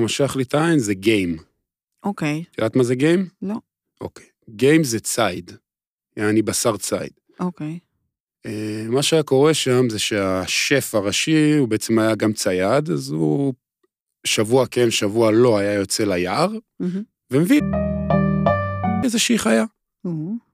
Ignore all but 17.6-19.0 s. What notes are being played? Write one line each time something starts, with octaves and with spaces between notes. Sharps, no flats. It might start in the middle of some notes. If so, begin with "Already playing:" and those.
Already playing: D#2 D#3 G3 D5
D#2 D#5
D#3 G3 D5
G2 D5
F#3 A3 F#5